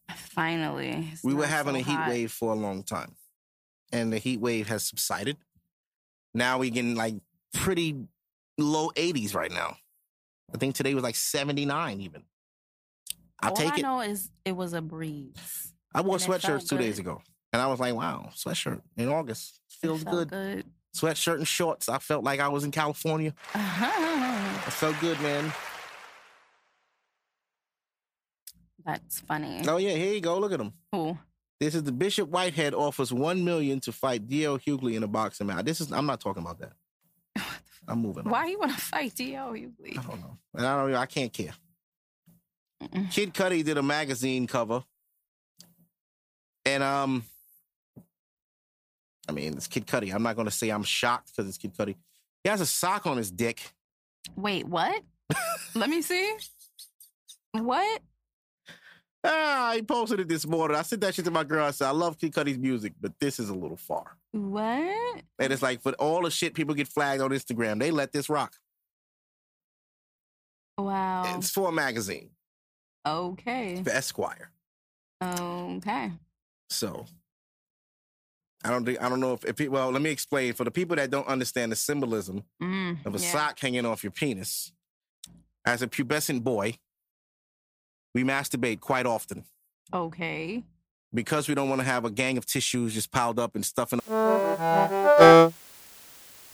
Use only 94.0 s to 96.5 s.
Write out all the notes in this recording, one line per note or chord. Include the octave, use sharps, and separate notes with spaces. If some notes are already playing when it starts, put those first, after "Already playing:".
A3
G3
E3
E3
G3
G3
D4
E3 G4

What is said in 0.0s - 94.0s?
Finally. It's we were having so a heat hot. wave for a long time. And the heat wave has subsided. Now we getting like pretty low 80s right now. I think today was like 79 even. I'll All take I it. know is it was a breeze. I wore sweatshirts two days ago. And I was like, wow, sweatshirt in August. Feels good. good. Sweatshirt and shorts. I felt like I was in California. It felt good, man. That's funny. Oh yeah, here you go. Look at him. Cool. This is the Bishop Whitehead offers one million to fight D.L. Hughley in a boxing match. This is I'm not talking about that. I'm moving on. Why you want to fight D.L. Hughley? I don't know. And I don't I can't care. Mm-mm. Kid Cudi did a magazine cover. And um I mean, it's Kid Cudi. I'm not gonna say I'm shocked because it's Kid Cudi. He has a sock on his dick. Wait, what? Let me see. What? Ah, he posted it this morning. I sent that shit to my girl. I said, I love Kid Cudi's music, but this is a little far. What? And it's like for all the shit people get flagged on Instagram, they let this rock. Wow. It's for a magazine, Okay. for Esquire. Okay. So I don't think I don't know if, if it, well, let me explain for the people that don't understand the symbolism Mm, of a yeah. sock hanging off your penis. As a pubescent boy, we masturbate quite often Okay. because we don't want to have a gang of tissues just piled up and stuffing